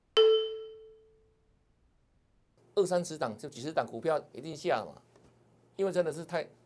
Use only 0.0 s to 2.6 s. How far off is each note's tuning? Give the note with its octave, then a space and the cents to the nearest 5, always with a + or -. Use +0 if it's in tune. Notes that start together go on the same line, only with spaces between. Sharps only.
A4 +0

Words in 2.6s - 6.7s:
二三十档，就几十档股票一定下嘛。因为真的是太